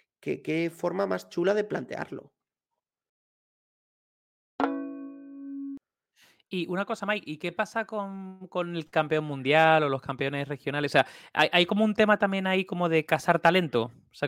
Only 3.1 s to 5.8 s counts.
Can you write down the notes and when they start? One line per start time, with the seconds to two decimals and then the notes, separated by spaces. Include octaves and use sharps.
4.60 C#3 E3 C#4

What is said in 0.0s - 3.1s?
qué, qué forma más chula de plantearlo.